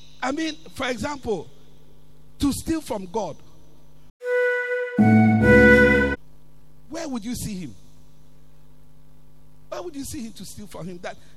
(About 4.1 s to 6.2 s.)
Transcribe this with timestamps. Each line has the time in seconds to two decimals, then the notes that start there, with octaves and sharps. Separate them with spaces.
4.22 B4
4.98 A2 A3 F#5
5.40 C#2 B4